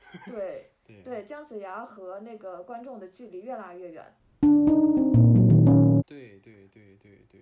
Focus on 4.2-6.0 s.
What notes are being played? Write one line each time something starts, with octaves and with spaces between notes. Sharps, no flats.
D4
D#4
C4
A#2
F#3
D#3
C#4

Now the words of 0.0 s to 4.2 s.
对。对姜子牙和那个观众的距离越拉越远。